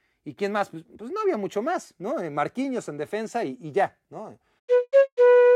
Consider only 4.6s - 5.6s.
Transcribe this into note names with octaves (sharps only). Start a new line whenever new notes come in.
B4
C#5
B4